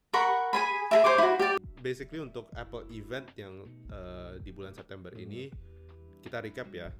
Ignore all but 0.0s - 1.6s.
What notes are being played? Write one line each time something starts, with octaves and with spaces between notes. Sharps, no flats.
A#4 F#5 B5 C#6
G#4 G#5 B5
G#4 A#4 E5
C5 C#5 G#5 D6
E4 F#4
G4 D5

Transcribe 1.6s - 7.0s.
basically untuk Apple event yang eh, di bulan September Hmm. ini kita recap ya.